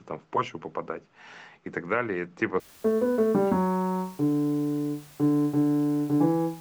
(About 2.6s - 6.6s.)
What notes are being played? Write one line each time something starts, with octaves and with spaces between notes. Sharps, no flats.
A3
B3
A3
G3
F#3
D3
D3
D3
D3
E3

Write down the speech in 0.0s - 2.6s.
там в почву попадать и так далее. Это, типа